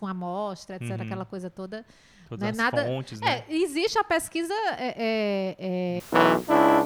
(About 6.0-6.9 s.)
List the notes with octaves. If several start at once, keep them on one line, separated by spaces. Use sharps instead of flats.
B1 F#2 E3
C#2 D4 E4